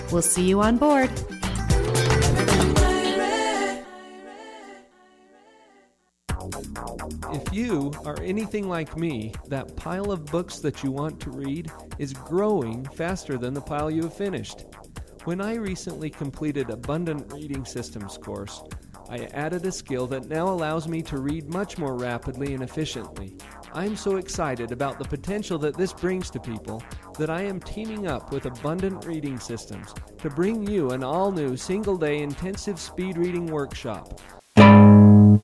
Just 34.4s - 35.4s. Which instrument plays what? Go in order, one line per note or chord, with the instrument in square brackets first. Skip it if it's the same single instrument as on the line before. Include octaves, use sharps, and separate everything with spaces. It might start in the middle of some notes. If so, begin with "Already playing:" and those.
[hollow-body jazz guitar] G#2 G#3 D5 B5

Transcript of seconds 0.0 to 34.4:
We'll see you on board. You are anything like me, that pile of books that you want to read is growing faster than the pile you have finished. When I recently completed Abundant Reading Systems course, I added a skill that now allows me to read much more rapidly and efficiently. I'm so excited about the potential that this brings to people that I am teaming up with Abundant Reading Systems to bring you an all new single day intensive speed reading workshop